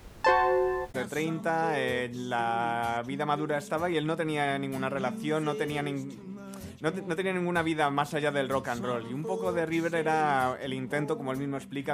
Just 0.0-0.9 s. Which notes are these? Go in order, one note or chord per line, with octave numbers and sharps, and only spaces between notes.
F#4 C5 A5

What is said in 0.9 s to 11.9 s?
de 30, eh, la vida madura estaba y él no tenía ninguna relación, no tenía nin- no, te- no tenía ninguna vida más allá del rock and roll. Y un poco de River era el intento, como él mismo explica,